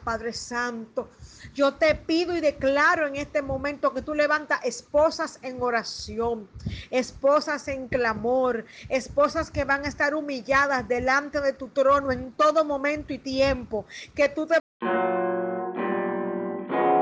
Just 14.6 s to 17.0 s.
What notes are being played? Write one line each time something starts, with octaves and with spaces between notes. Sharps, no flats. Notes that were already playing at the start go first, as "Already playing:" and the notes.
A#2 F#3 A#3
B1 A#2 G3
E2 C#3 F3 G#3 B3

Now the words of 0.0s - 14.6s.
Padre Santo. Yo te pido y declaro en este momento que tú levantas esposas en oración, esposas en clamor, esposas que van a estar humilladas delante de tu trono en todo momento y tiempo, que tú te